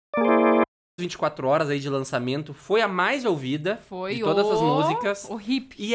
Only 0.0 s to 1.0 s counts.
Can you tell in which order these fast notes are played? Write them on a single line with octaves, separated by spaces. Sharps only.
D5 A#3 G#4 C5 E4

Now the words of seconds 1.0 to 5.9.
24 horas aí de lançamento, foi a mais ouvida Foi de todas o... as músicas. O hip. E